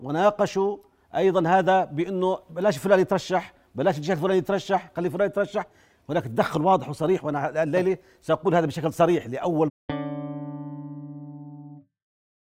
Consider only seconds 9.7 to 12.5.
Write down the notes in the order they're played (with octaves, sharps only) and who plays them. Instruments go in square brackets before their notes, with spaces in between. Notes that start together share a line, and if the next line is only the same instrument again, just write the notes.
[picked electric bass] D3 [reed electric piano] C#4 D5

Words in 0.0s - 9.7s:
وناقشوا أيضا هذا بأنه بلاش فلان يترشح بلاش الجهة الفلانية يترشح خلي فلان يترشح هناك تدخل واضح وصريح وأنا الليلة سأقول هذا بشكل صريح لأول